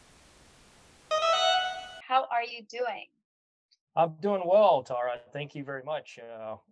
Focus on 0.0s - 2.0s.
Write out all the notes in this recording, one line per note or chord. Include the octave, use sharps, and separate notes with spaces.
D#5
E5
F#5